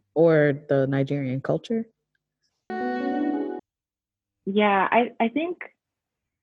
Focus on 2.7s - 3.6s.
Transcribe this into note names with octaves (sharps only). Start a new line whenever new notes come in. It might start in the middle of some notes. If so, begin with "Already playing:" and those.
Already playing: A3 F#4
B3
C#4
D4
E4
G#4
F#4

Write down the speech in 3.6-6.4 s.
Yeah, I, I think,